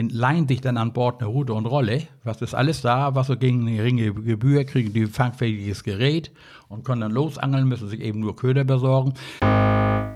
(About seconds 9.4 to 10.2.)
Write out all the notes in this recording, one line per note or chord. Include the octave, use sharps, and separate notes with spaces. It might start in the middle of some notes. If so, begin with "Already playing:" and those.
G#1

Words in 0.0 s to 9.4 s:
leihen sich dann an Bord eine Rute und Rolle. Was ist alles da, was so gegen eine geringe Gebühr kriegen die fangfähiges Gerät und können dann losangeln, müssen sich eben nur Köder besorgen.